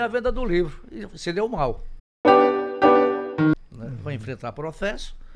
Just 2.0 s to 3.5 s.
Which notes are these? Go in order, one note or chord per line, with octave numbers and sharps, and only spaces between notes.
B3 D4 G4
B3 D4 G4
D#3